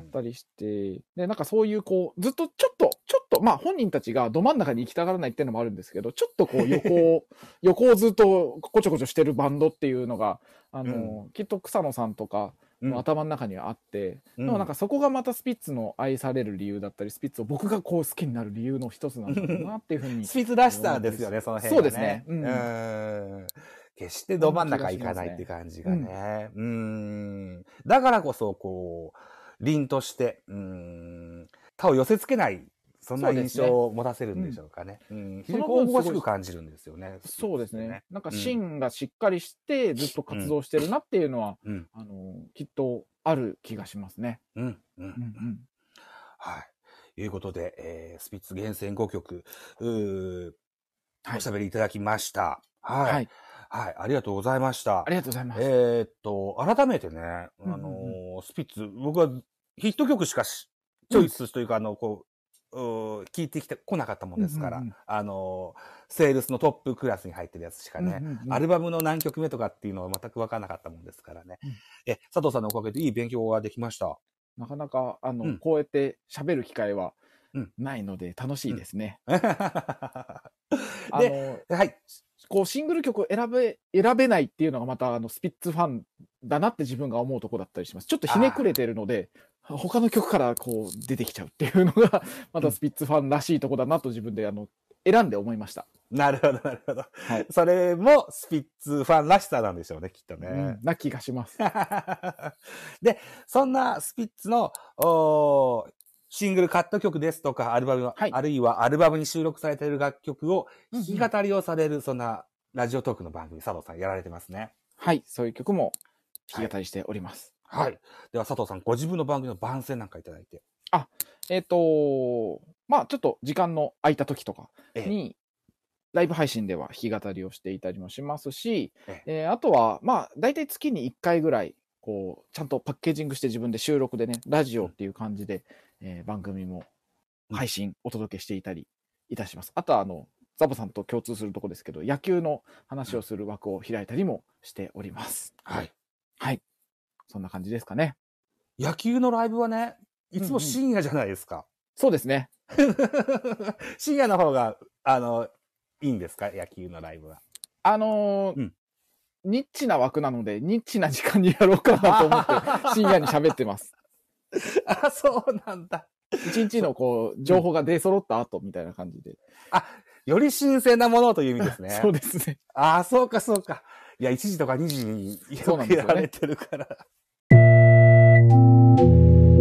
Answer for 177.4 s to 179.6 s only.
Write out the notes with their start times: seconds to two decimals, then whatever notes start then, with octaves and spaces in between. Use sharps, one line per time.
177.51 A#2 E5
178.52 C4
178.99 E2 A#2 E3